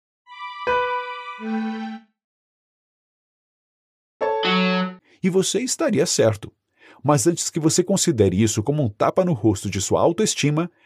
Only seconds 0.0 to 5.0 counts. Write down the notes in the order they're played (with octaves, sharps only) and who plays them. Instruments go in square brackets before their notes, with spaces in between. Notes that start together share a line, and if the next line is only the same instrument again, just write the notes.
[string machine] B5 D6
[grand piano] B4
[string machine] A3 G5
[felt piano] A4 C#5 A5
[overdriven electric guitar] F#3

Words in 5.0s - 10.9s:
E você estaria certo. Mas antes que você considere isso como um tapa no rosto de sua autoestima,